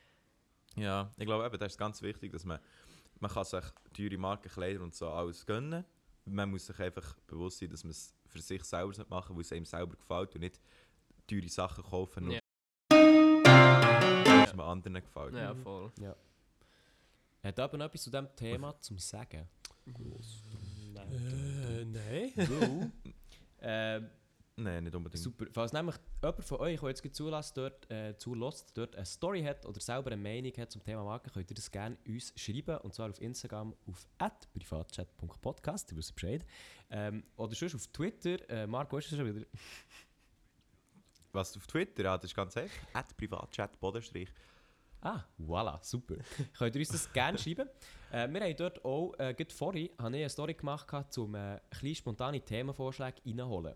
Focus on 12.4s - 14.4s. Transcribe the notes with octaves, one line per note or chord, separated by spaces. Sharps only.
D#4
C3 F4 D5
A#2
F#3
G#2 C4 A4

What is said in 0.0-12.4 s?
Ja, ich glaube eben, das ist ganz wichtig, dass man, man kann sich teure Markenkleider und so alles gönnen. Man muss sich einfach bewusst sein, dass man es für sich selber machen sollte, weil es einem selber gefällt und nicht teure Sachen kaufen, nur Ja.